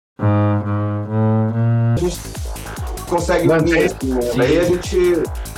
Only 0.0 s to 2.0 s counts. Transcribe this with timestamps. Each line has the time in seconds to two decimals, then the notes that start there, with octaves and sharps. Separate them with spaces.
0.20 G#2
0.65 G#2
1.09 A2
1.53 A#2